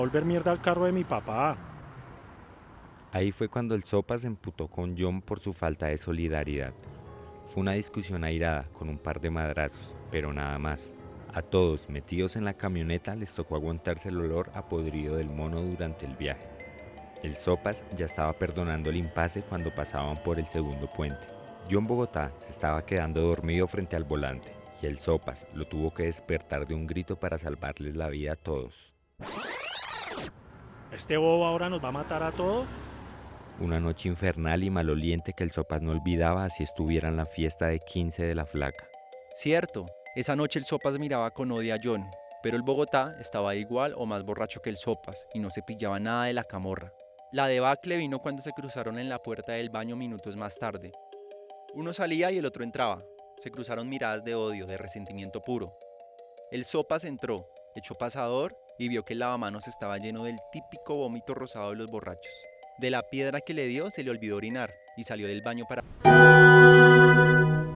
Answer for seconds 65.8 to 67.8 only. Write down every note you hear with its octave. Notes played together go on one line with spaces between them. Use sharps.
D#3 B3 F#4 B4 G5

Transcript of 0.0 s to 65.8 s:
a volver mierda al carro de mi papá. Ahí fue cuando el Sopas se emputó con John por su falta de solidaridad. Fue una discusión airada con un par de madrazos, pero nada más. A todos metidos en la camioneta les tocó aguantarse el olor a podrido del mono durante el viaje. El Sopas ya estaba perdonando el impasse cuando pasaban por el segundo puente. John Bogotá se estaba quedando dormido frente al volante y el Sopas lo tuvo que despertar de un grito para salvarles la vida a todos. ¿Este bobo ahora nos va a matar a todos? Una noche infernal y maloliente que el Sopas no olvidaba si estuviera en la fiesta de 15 de la flaca. Cierto, esa noche el Sopas miraba con odio a John, pero el Bogotá estaba igual o más borracho que el Sopas y no se pillaba nada de la camorra. La debacle vino cuando se cruzaron en la puerta del baño minutos más tarde. Uno salía y el otro entraba. Se cruzaron miradas de odio, de resentimiento puro. El Sopas entró, echó pasador y vio que el lavamanos estaba lleno del típico vómito rosado de los borrachos. De la piedra que le dio se le olvidó orinar y salió del baño para